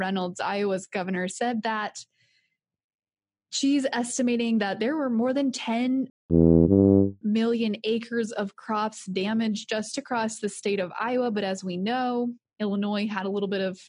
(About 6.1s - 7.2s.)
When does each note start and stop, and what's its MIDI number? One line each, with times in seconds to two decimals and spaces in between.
6.31 6.67 40
6.68 7.05 43